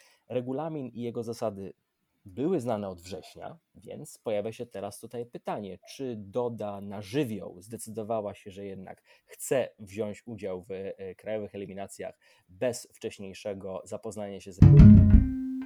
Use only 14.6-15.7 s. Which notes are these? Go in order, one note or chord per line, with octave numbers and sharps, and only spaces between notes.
D3 E4
A2 G#3
F#2 G#3
C4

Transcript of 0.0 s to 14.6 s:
Regulamin i jego zasady były znane od września, więc pojawia się teraz tutaj pytanie, czy Doda na żywioł zdecydowała się, że jednak chce wziąć udział w e, krajowych eliminacjach bez wcześniejszego zapoznania się z